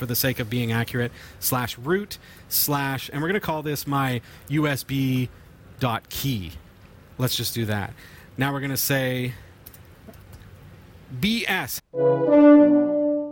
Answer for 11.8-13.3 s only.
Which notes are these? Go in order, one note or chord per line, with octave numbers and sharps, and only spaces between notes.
C#3 E3 B4
D4
B2 F#3 D4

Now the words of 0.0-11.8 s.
for the sake of being accurate, slash root slash, and we're going to call this my USB dot key. Let's just do that. Now we're going to say BS.